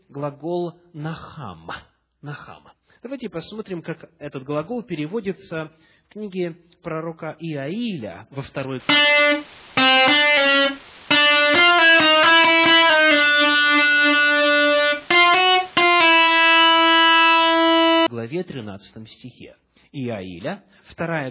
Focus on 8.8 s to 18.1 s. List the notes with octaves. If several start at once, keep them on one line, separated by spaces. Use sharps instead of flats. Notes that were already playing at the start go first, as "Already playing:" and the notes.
D4
C4
D4
C#4
D4
F4
E4
D#4
E4
E4
E4
D#4
D4
F4
F#4
F4
E4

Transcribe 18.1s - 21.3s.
главе 13 стихе. Иаиля, вторая